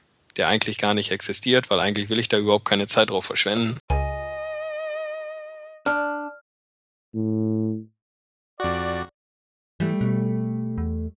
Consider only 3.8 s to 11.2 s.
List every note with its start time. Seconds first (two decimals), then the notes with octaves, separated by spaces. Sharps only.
3.90 C#2 D#5 G#5
5.86 D4 F6
7.14 A2
8.60 F2 F#4 D5
9.80 E3 G3 A3
10.01 B2
10.78 E2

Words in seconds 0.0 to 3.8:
der eigentlich gar nicht existiert, weil eigentlich will ich da überhaupt keine Zeit drauf verschwenden.